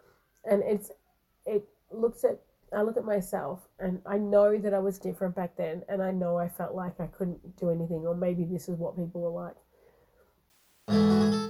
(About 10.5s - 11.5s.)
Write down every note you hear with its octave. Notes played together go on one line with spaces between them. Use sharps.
G#2 E3 A3 E4
F#4
G#4
A4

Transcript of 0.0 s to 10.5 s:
and it's it looks at I look at myself, and I know that I was different back then, and I know I felt like I couldn't do anything, or maybe this is what people were like,